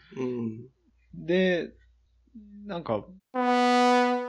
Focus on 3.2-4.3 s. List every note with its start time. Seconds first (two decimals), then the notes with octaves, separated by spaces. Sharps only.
3.36 B3